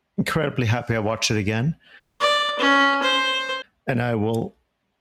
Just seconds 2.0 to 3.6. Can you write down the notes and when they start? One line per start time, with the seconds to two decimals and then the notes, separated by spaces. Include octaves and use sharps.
2.20 D5
2.59 C#4
3.02 C5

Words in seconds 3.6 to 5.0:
and I will